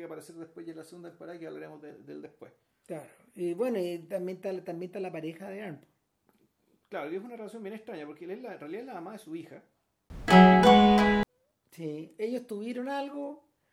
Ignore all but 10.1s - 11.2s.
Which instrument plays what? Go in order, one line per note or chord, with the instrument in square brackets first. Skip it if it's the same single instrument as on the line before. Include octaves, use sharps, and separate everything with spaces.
[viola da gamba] F#3 [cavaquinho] E4 G#4 E5
[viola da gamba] G#3 [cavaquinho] B4 F#5 C#6
[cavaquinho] E4 G#4 B4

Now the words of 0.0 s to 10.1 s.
que aparecerá después ya en la segunda temporada que hablaremos de- del después. Claro. Y bueno, y también está, también está la pareja de Ern. Claro, y es una relación bien extraña porque él es la, en realidad es la mamá de su hija.